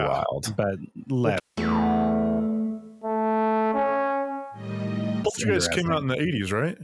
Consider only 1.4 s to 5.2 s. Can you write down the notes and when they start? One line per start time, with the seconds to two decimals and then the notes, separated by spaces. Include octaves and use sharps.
1.57 E2 A3
3.04 A3
3.74 C#4
4.50 A2 D#3 G3 D#5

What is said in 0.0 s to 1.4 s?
Yeah. wild. but Well, less.